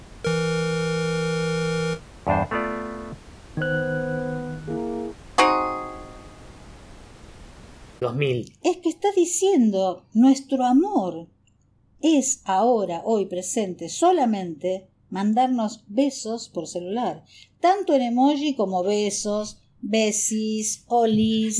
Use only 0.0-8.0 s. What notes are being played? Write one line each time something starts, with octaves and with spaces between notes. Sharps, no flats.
E3 A#4
E2 G2 D4 C5
A3 B3 F4 D5
D#3 B3 C5 F#6 G#6
A#3 E4 G#4
C4 D#4 F#4 G#4